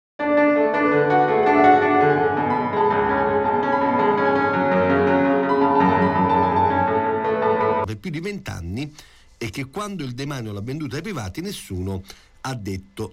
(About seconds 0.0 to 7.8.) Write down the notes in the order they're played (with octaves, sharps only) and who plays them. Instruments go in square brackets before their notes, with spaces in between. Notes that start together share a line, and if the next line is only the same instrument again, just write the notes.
[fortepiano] D4 [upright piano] D5
[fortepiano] D4
A3
[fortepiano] D4 [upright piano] B4
[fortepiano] D3
F#4
[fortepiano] A3 [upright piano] G#4
[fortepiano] D4 [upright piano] F#5
[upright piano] E5
[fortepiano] F#4
[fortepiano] D4 [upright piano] F#5
[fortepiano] D3
[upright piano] G#5
[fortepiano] D3
B2
[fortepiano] B2 [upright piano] B5
[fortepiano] G#3 [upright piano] A5
[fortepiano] C#2 [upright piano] G#5
[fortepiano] C#4
[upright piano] G#5
[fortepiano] G#3
[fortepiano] B2 [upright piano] A5
[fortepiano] C#4
[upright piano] B5
[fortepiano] B2
[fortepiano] G#3 [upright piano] A5
[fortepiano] C#4
[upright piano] G#5
[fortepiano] C#4
F#3
F#2
C#3
F#3
C#3
C#3
[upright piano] B5
[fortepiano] C#3 [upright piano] A5
[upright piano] A5
[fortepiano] F#2
[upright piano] A5
[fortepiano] F#2 [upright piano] B5
[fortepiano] F#2 [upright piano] A5
[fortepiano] F#2 [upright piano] A5
[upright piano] G#5
[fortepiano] F#2
[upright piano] A5
[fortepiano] C#4
A2
A2
[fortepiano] A3 [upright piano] B4
[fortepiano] A2 [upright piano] A5
[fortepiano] A2 [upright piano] B5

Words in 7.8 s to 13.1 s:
per più di vent'anni e che quando il demanio l'ha venduta ai privati nessuno ha detto